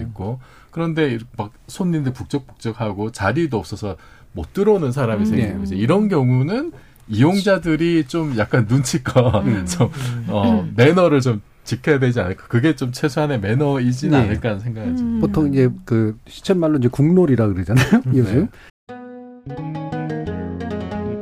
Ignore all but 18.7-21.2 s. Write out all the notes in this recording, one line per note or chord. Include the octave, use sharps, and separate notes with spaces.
B3
C#3 B3
D#3 C#4
C#4
D#3 B3
A#3
F2 G#3
A#3
G#3
F#3
F2 G#3
A#2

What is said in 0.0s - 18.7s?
있고 그런데 막 손님들 북적북적하고 자리도 없어서 못 들어오는 사람이 음. 생기고 네. 이제 이런 경우는 이용자들이 좀 약간 눈치껏 음. 좀 어, 매너를 좀 지켜야 되지 않을까 그게 좀 최소한의 매너이진 네. 않을까 하는 생각이 듭니다. 음. 보통 이제 그 시쳇말로 이제 국놀이라 그러잖아요. 네. 요즘.